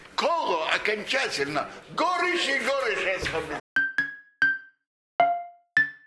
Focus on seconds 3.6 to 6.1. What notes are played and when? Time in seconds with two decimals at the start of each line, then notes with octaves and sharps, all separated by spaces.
3.76 G6
3.98 G#6
4.42 G6
5.20 F5
5.77 A6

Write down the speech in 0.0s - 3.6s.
коло окончательно, горыш и горыш